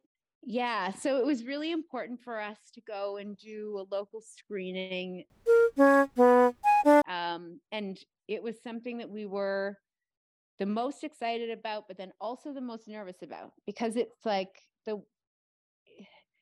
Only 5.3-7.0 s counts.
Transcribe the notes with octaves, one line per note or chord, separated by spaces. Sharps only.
A#4
C#4
B3
G#5
D4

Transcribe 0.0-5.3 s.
Yeah, so it was really important for us to go and do a local screening.